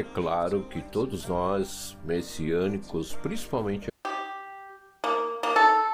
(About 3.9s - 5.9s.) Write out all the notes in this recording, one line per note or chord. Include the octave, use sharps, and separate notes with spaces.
G4
A#3
A#3
A4